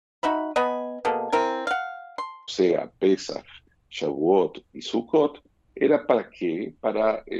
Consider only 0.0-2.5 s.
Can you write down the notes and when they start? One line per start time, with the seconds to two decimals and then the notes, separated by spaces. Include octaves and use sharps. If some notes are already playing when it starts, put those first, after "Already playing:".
0.23 D#4 F#4 E5 B5
0.56 B3 D#5 G#5 B5
1.05 B2 A#3 G#4 A4
1.32 C4 E4 A#4 G#5
1.67 F5 F#5
2.18 C6